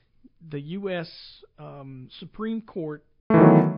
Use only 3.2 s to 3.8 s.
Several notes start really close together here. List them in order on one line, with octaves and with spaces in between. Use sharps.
A3 E3 D#3 F#3 B3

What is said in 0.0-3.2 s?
the U.S. Um, Supreme Court